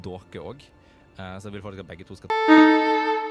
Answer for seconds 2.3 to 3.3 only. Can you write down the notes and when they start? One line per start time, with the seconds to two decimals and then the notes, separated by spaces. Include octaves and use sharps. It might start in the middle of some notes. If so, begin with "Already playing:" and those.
Already playing: A4
2.49 D#4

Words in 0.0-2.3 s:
dere òg. Så jeg vil faktisk at begge to skal